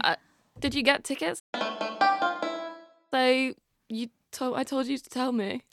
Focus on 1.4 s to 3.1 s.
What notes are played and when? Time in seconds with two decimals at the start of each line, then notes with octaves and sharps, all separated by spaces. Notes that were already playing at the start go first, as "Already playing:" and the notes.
1.54 B3
1.61 A3
1.81 A3
2.01 G4
2.22 F4
2.42 E4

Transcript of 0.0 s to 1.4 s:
Uh, did you get tickets?